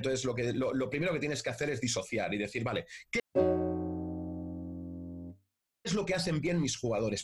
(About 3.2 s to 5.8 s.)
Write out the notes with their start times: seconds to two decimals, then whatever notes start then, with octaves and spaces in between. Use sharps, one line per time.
3.35 F2 B2 D#4 F#4 C#5 E5